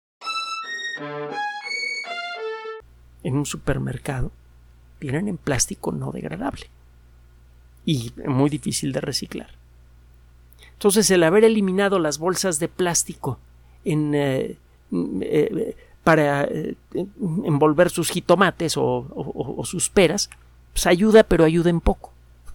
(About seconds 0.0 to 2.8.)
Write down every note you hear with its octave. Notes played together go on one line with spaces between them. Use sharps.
E6
A#6
D3
G#5
C#7
F5
A4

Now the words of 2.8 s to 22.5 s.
en un supermercado vienen en plástico no degradable y muy difícil de reciclar. Entonces el haber eliminado las bolsas de plástico en, mm, eh, para eh, envolver sus jitomates o, sus peras, pues ayuda, pero ayuda en poco.